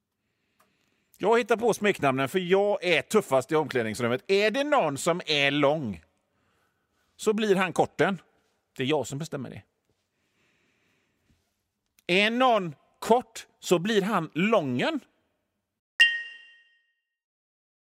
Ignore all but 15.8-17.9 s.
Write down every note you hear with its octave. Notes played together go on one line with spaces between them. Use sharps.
A#6 F7 G7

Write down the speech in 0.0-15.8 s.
Jag hittar på smeknamnen för jag är tuffast i omklädningsrummet. Är det någon som är lång så blir han korten. Det är jag som bestämmer det. Är någon kort så blir han lången.